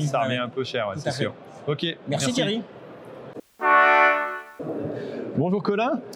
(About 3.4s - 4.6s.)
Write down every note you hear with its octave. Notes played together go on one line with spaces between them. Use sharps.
A3 D4 F#4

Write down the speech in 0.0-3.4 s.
ça Ouais, revient un peu cher, ouais, c'est sûr. Ok, Merci, Thierry.